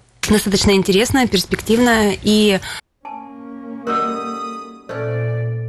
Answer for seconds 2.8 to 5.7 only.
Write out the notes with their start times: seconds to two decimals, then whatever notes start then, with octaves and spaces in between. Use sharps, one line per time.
3.05 A#3 C#4 G#5 A5
3.87 G3 D#4 F#4 A4 A#4 B5 D#6 E6
4.89 A#2 A3 C#4 C5 D5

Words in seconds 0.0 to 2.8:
достаточно интересная, перспективная и